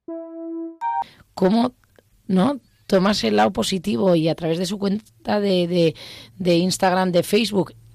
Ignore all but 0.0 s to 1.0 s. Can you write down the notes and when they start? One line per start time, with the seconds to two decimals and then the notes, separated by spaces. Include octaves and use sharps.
0.08 E4
0.81 G5 A#5